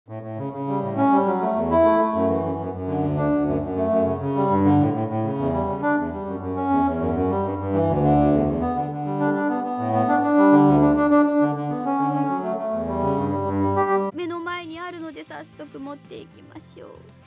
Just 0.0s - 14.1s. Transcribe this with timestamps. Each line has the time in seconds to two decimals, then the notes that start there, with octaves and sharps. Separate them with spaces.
0.08 A2
0.23 A2
0.37 C#3
0.53 C#3
0.68 G3
0.82 A2
0.97 C#4
1.12 G3
1.26 F#3
1.41 A3
1.56 E2
1.71 E4
1.85 A3
2.00 A3
2.14 F#2
2.29 E3
2.44 F#2
2.59 F#2
2.74 F#2
2.88 D3
3.02 D2
3.17 D4
3.32 D2
3.47 F#2
3.62 F#2
3.76 A3
3.91 F#2
4.05 C#3
4.20 C#3
4.35 G3
4.50 G2
4.64 D3
4.80 A2
4.93 A2
5.08 A2
5.23 C#3
5.38 E2
5.53 G3
5.67 C#3
5.82 D4
5.96 E2
6.11 G3
6.26 F#2
6.41 F#2
6.56 C#4
6.70 E2
6.85 E2
6.99 F#2
7.14 F#2
7.29 G3
7.44 G2
7.58 G2
7.73 E3
7.88 D2
8.03 D3
8.17 D2
8.32 E2
8.46 E2
8.61 B3
8.75 D3
8.91 D3
9.05 G3
9.20 D4
9.34 D4
9.49 B3
9.64 B3
9.79 A2
9.93 B3
10.08 D4
10.23 D4
10.37 G3
10.52 D3
10.67 D2
10.81 D4
10.96 D4
11.11 D4
11.26 D4
11.41 D3
11.56 D3
11.69 B3
11.85 C#4
11.99 D3
12.14 C#4
12.29 F#3
12.43 A3
12.58 A3
12.73 E2
12.87 G3
13.02 C#3
13.17 G2
13.31 G3
13.46 G2
13.61 G3
13.76 G4
13.90 G3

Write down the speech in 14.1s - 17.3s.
目の前にあるので早速持っていきましょう。